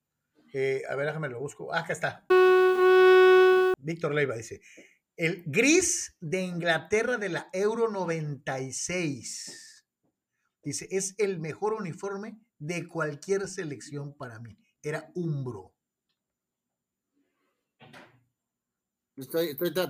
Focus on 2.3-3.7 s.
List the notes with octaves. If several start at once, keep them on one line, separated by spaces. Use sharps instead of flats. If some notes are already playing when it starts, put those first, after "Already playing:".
Already playing: F#4
F#4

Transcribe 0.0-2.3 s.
Eh, a ver, déjame lo busco. Ah, acá está.